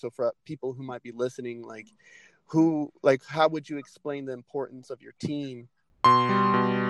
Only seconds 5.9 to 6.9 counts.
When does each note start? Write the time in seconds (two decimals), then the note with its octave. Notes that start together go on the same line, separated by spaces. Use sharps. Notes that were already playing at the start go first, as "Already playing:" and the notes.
6.04 B2 C6
6.29 G3
6.54 B2